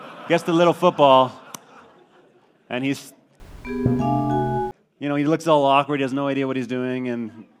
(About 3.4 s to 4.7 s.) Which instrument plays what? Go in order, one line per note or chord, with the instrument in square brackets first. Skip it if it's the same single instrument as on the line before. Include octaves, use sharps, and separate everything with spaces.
[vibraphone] B3 G4 G#4
[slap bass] B2 A#3
[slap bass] C3 A3 [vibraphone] D4 F5 G#5
[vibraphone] F#4 G#5